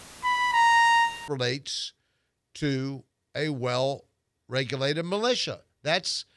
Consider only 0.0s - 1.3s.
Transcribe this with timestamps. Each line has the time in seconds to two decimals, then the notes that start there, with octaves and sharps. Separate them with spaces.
0.24 B5
0.53 A#5